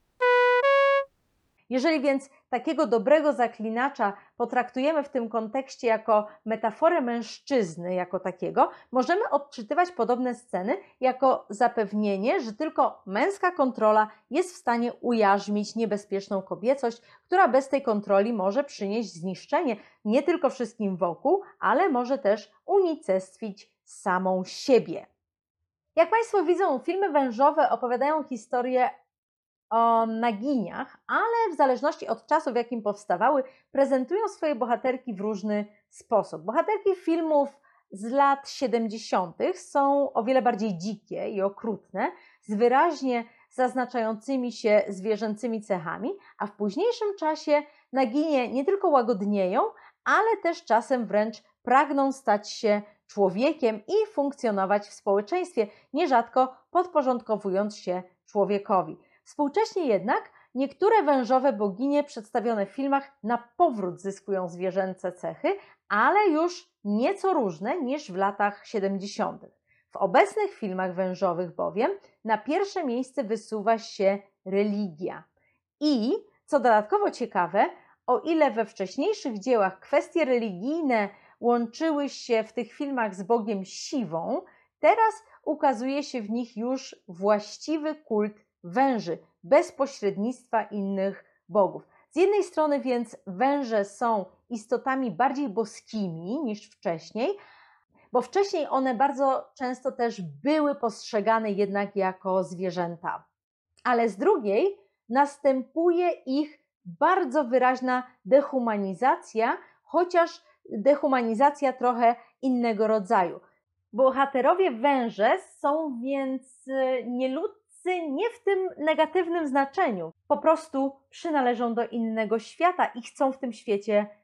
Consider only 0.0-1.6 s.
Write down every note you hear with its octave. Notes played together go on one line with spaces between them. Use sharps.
B4
C#5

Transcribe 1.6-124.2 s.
Jeżeli więc takiego dobrego zaklinacza potraktujemy w tym kontekście jako metaforę mężczyzny, jako takiego, możemy odczytywać podobne sceny jako zapewnienie, że tylko męska kontrola jest w stanie ujarzmić niebezpieczną kobiecość, która bez tej kontroli może przynieść zniszczenie nie tylko wszystkim wokół, ale może też unicestwić samą siebie. Jak Państwo widzą, filmy wężowe opowiadają historię o naginiach, ale w zależności od czasu, w jakim powstawały, prezentują swoje bohaterki w różny sposób. Bohaterki filmów z lat 70. są o wiele bardziej dzikie i okrutne, z wyraźnie zaznaczającymi się zwierzęcymi cechami, a w późniejszym czasie naginie nie tylko łagodnieją, ale też czasem wręcz pragną stać się człowiekiem i funkcjonować w społeczeństwie, nierzadko podporządkowując się człowiekowi. Współcześnie jednak niektóre wężowe boginie przedstawione w filmach na powrót zyskują zwierzęce cechy, ale już nieco różne niż w latach 70. W obecnych filmach wężowych bowiem na pierwsze miejsce wysuwa się religia. I, co dodatkowo ciekawe, o ile we wcześniejszych dziełach kwestie religijne łączyły się w tych filmach z Bogiem siwą, teraz ukazuje się w nich już właściwy kult węży, bez pośrednictwa innych bogów. Z jednej strony więc węże są istotami bardziej boskimi niż wcześniej, bo wcześniej one bardzo często też były postrzegane jednak jako zwierzęta. Ale z drugiej następuje ich bardzo wyraźna dehumanizacja, chociaż dehumanizacja trochę innego rodzaju. Bohaterowie węże są więc nielud nie w tym negatywnym znaczeniu. Po prostu przynależą do innego świata i chcą w tym świecie